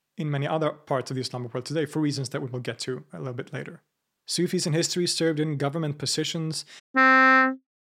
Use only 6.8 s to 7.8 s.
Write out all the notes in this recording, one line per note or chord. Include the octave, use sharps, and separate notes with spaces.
C4